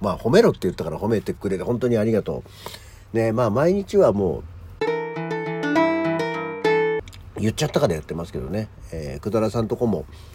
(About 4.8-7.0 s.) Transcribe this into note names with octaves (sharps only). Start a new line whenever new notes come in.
A4
E3 A#4
E3
A4
E3
D4
G2 E4
E3
A#4
G2
E3 A4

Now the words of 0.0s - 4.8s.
まあ褒めろって言ったから褒めてくれて本当にありがとう。ねまあ毎日はも